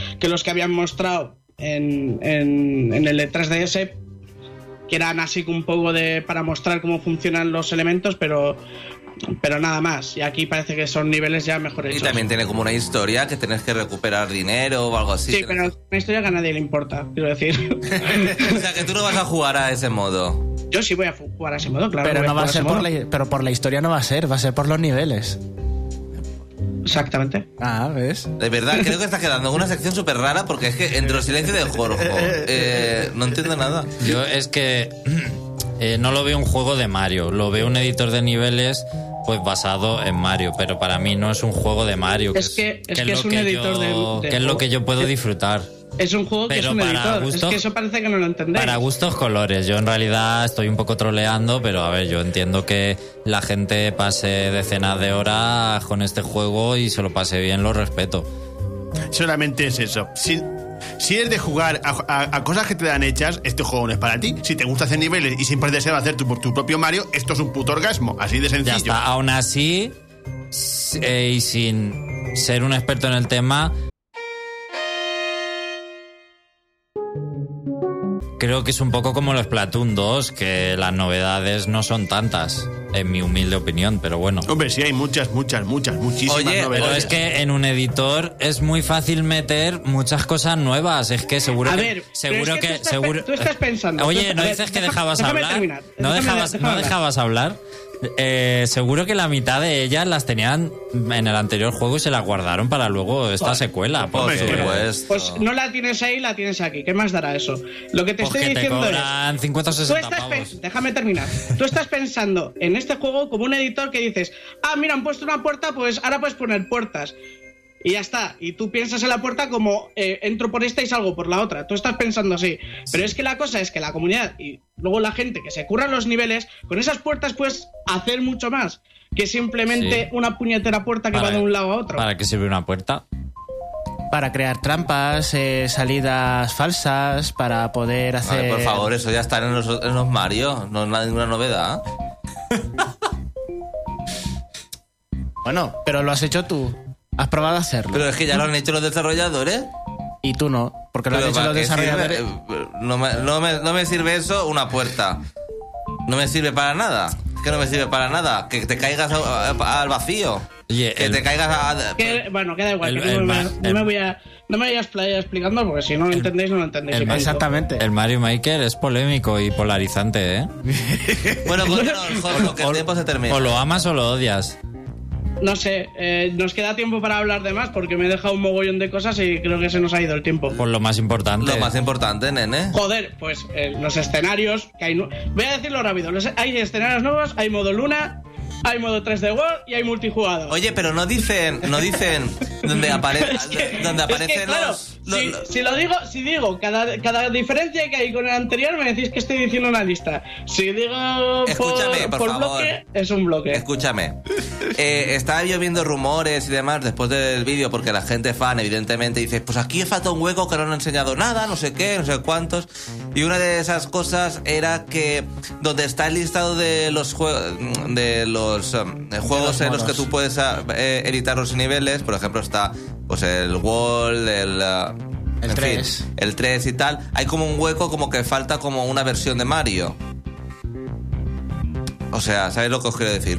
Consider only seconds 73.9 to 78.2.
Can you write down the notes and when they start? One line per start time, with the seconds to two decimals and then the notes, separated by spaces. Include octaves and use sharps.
74.15 A#4
74.71 F4 D#5
76.96 G#4
77.15 D3
77.34 C#3
77.66 C#4
77.82 F#4
78.03 G3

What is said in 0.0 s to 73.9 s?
que, los que habían mostrado en, en, en el de 3DS, que eran así un poco de para mostrar cómo funcionan los elementos, pero pero nada más. Y aquí parece que son niveles ya mejor Y también tiene como una historia que tenés que recuperar dinero o algo así. Sí, pero una historia que a nadie le importa, quiero decir. o sea, que tú no vas a jugar a ese modo. Yo sí voy a jugar a ese modo, claro. pero no va a ser por la, pero por la historia no va a ser, va a ser por los niveles. Exactamente. Ah, ¿ves? De verdad, creo que está quedando una sección súper rara porque es que entre el silencio de Jorge, eh, no entiendo nada. Yo es que eh, no lo veo un juego de Mario, lo veo un editor de niveles pues basado en Mario, pero para mí no es un juego de Mario. Es que- es que lo es un editor yo- de- de que es lo que yo puedo disfrutar. Es un juego que es un para editor. gusto- es que eso parece que no lo entendéis. Para gustos colores. Yo en realidad estoy un poco troleando, pero a ver, yo entiendo que la gente pase decenas de horas con este juego y se lo pase bien, lo respeto. Solamente es eso. Si, si eres de jugar a, a- a cosas que te dan hechas, este juego no es para ti. Si te gusta hacer niveles y siempre deseas hacer tu, tu propio Mario, esto es un puto orgasmo. Así de Ya sencillo. está. Aún así, eh, y sin ser un experto en el tema,